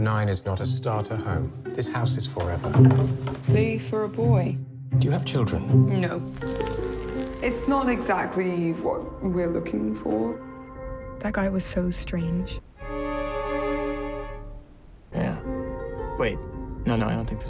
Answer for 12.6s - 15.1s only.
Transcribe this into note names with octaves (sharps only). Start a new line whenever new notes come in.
D1 D4 G#4 C#5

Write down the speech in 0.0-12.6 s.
nine is not a starter home. This house is forever. Lee for a boy. Do you have children? No. It's not exactly what we're looking for. That guy was so strange.